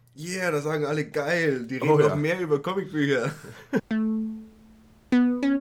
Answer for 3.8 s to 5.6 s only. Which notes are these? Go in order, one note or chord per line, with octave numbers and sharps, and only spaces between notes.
A3
B3
C#4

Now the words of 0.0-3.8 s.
Yeah, da sagen alle geil. Die reden Oh, noch ja. mehr über Comicbücher.